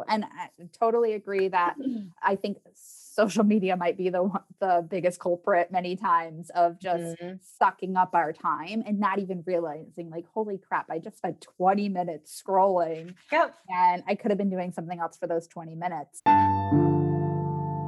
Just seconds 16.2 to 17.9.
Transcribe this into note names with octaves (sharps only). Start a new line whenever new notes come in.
G2 A5
D3 F3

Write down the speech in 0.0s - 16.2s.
and i totally agree that i think social media might be the the biggest culprit many times of just mm-hmm. sucking up our time and not even realizing like holy crap i just spent 20 minutes scrolling yep. and i could have been doing something else for those 20 minutes